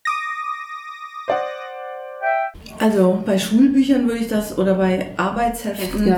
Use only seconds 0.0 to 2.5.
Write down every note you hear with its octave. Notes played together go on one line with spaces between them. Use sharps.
D6 D#6 A#6
C5 D5 F#5
E5 G5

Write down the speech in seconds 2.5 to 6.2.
Also bei Schulbüchern würde ich das oder bei Arbeitsheften Ja.